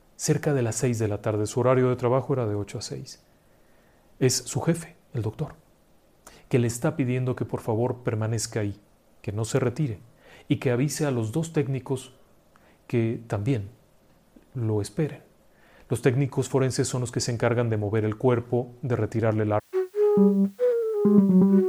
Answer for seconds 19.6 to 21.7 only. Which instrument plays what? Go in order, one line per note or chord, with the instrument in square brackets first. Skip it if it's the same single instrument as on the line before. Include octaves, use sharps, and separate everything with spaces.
[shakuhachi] F#4
G#4
[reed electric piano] G3
[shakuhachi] B4
A#4
A4
G#4
[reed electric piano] G#3 [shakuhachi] G4
[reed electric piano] G3
F#3
G3
[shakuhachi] F#4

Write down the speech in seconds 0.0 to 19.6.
cerca de las seis de la tarde. Su horario de trabajo era de 8 a 6. Es su jefe, el doctor, que le está pidiendo que por favor permanezca ahí, que no se retire y que avise a los dos técnicos que también lo esperen. Los técnicos forenses son los que se encargan de mover el cuerpo, de retirarle la